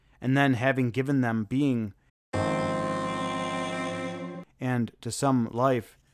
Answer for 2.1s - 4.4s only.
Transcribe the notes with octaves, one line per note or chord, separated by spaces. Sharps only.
G#1 F3 C4 C#4 C5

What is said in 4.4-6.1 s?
and to some life,